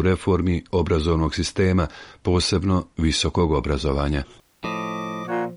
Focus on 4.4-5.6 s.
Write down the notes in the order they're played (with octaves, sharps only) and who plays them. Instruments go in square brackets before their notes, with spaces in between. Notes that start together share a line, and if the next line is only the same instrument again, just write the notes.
[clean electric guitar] A2 [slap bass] F3 [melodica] D#5 D6
[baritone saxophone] A#2 [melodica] F#4 C#5 F#5